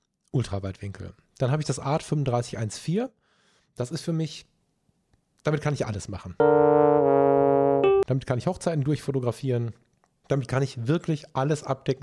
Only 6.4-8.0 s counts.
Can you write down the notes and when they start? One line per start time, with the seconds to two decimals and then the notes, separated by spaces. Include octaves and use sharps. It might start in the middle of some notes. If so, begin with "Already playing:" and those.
Already playing: D3 A#4
7.03 C#3
7.84 G4